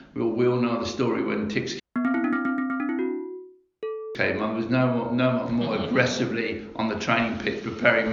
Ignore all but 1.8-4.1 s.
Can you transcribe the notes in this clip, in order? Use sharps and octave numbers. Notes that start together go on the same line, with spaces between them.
B3
C4
E4
D4
C4
C4
C4
C4
D4
E4
F#4
A4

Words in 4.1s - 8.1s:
came. I was no more, no more aggressively on the training pitch preparing